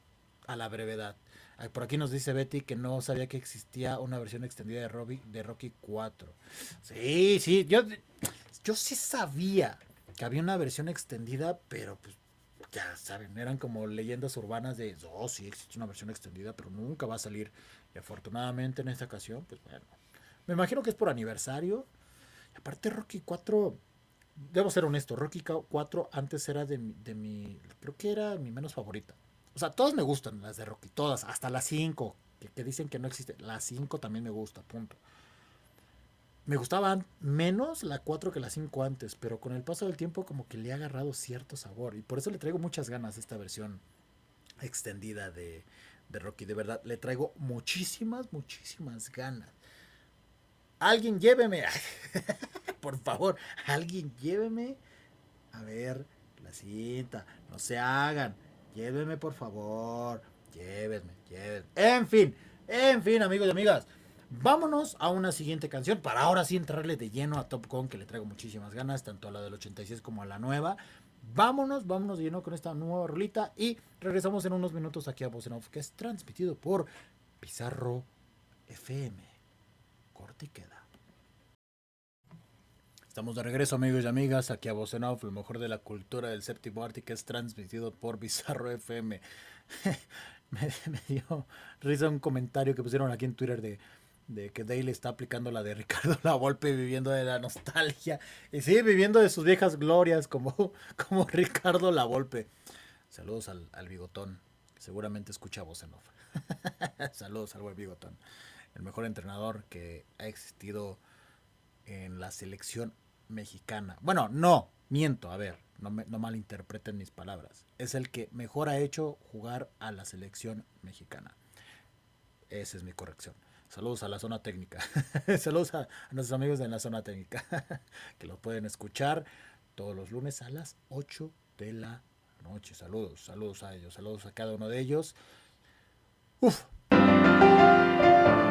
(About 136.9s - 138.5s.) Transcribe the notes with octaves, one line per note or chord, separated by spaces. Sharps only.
G2 F3 C4
D4
F3 F4
G4 G5
F4 F5
D5
F4 F5
A2 F3 D4 D5